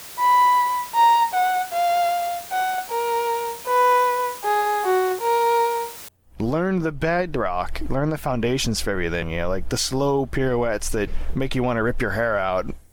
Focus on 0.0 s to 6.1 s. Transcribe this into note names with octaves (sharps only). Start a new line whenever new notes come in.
B5
A#5
F#5
F5
F#5
A#4
B4
G#4
F#4
A#4